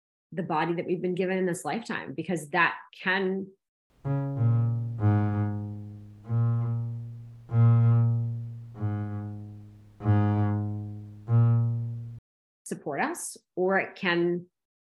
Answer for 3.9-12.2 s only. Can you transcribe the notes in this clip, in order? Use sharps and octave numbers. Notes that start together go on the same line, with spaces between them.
C#3
A#2
G#2
A#2
A#2
G#2
G#2
A#2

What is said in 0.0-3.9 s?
the body that we've been given in this lifetime because that can